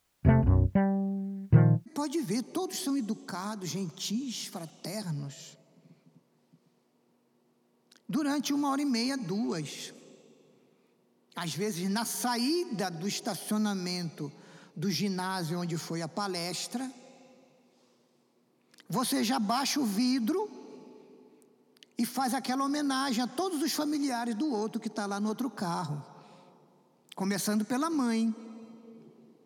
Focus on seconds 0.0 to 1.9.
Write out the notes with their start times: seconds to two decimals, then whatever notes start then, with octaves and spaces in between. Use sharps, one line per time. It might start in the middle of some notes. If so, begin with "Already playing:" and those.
0.25 E1 C3 G#3 A3
0.42 B1 F#2
0.75 G3
1.52 A#2 D#3 F3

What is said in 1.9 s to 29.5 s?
pode ver, todos são educados, gentis, fraternos. Durante uma hora e meia, duas. Às vezes, na saída do estacionamento do ginásio onde foi a palestra, você já baixa o vidro e faz aquela homenagem a todos os familiares do outro que está lá no outro carro, começando pela mãe.